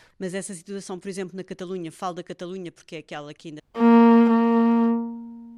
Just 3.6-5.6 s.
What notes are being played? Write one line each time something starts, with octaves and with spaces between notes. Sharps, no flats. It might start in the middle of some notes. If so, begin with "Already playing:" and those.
A#3
A#3